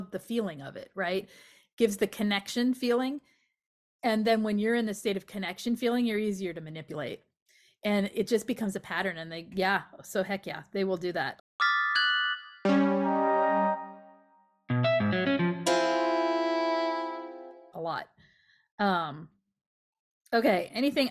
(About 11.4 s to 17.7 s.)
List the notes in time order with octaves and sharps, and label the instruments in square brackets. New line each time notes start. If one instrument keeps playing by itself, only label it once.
[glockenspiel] D6 D#6 F6 A6 B6
F#6 G#6 F#7
[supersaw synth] G3 C#4
[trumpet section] D#5 G5 A#5
[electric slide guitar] B2
E5
G#2
F#3
C#4
F3
[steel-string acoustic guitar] C4 F4 G#4 [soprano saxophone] E4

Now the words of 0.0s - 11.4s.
the feeling of it right? Gives the connection feeling. And then when you're in the state of connection feeling you're easier to manipulate. And it just becomes a pattern and they yeah so heck yeah they will do that